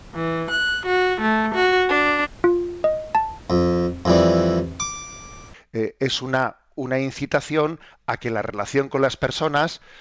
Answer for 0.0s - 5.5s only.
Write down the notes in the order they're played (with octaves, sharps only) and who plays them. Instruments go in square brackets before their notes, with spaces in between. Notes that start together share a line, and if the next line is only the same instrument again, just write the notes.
[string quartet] E3
F#6
F#4
A3
F#4
D4
[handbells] F4
D#5
A5
[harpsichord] F2
F2 E3 G3
D6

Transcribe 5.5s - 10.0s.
eh, es una, una incitación a que la relación con las personas